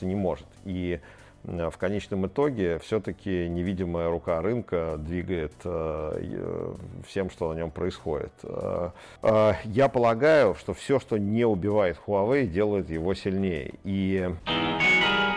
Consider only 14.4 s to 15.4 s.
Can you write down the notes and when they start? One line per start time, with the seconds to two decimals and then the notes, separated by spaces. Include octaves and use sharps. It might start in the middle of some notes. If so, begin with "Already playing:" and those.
14.47 E2 G#2 E3 D#4
14.80 E2 B2 F#3 G#3 B3 C#5
15.01 G3 G#4 A#4 B5